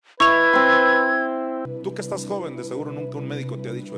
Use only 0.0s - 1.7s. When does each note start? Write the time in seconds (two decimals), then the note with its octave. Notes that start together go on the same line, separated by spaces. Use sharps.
0.20 E4 B4 C#6 G#6 F7
0.53 C4 C6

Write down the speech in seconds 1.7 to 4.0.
tú que estás joven, de seguro nunca un médico te ha dicho